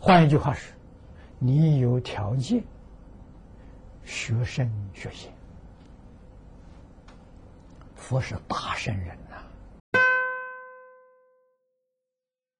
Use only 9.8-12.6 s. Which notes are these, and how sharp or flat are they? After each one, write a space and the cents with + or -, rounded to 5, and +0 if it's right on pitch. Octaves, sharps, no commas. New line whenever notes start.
C5 -40